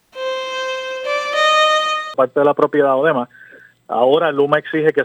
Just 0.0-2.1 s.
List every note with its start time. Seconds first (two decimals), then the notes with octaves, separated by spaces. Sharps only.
0.16 C5
1.05 D5
1.35 D#5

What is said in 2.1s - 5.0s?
parte de la propiedad o demás. Ahora Luma exige que